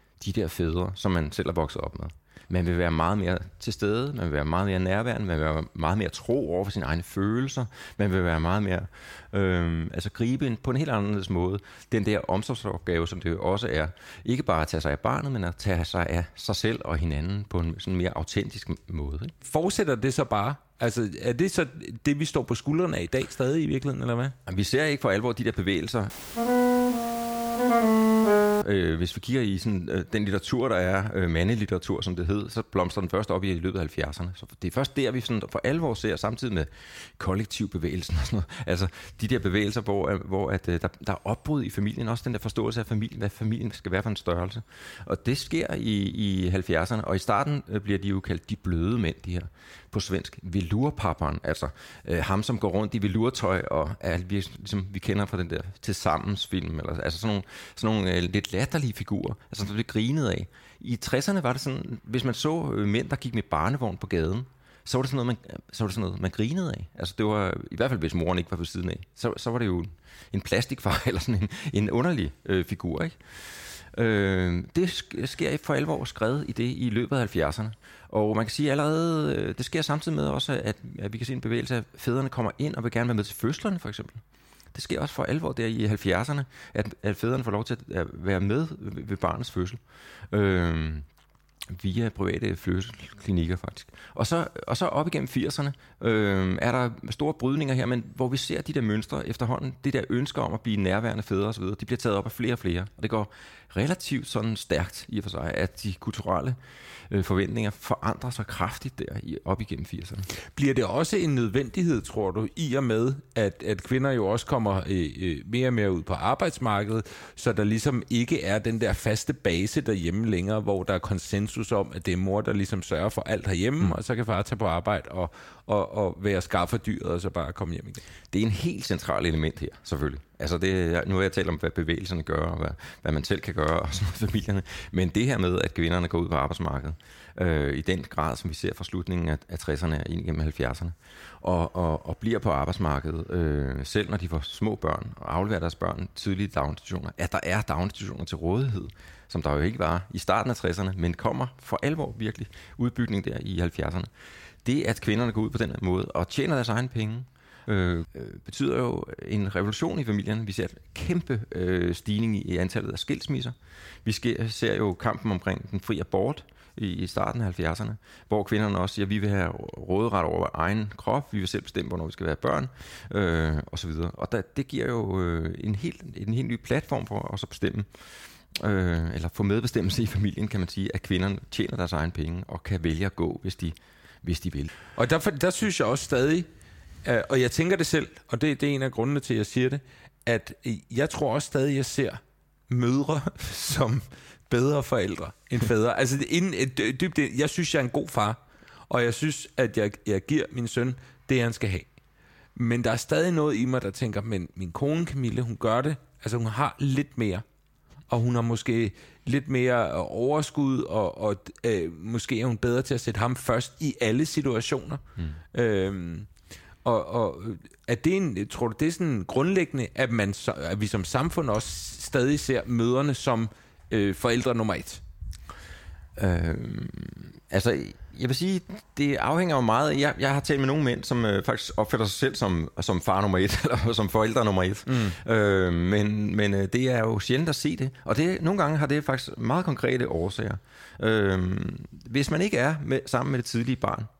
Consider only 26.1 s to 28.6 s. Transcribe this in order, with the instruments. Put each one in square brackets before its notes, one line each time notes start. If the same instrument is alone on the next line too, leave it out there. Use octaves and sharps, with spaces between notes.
[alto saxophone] A#3
B3
A#3
B3
A#3
A3
G#3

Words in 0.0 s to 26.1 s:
de der fædre, som man selv er vokset op med. Man vil være meget mere til stede, man vil være meget mere nærværende, man vil være meget mere tro over for sine egne følelser, man vil være meget mere, øh, altså gribe ind på en helt anderledes måde, den der omsorgsopgave, som det jo også er, ikke bare at tage sig af barnet, men at tage sig af sig selv og hinanden på en sådan mere autentisk måde. Ikke? Fortsætter det så bare? Altså, er det så det, vi står på skuldrene af i dag stadig i virkeligheden, eller hvad? Jamen, Vi ser ikke for alvor de der bevægelser.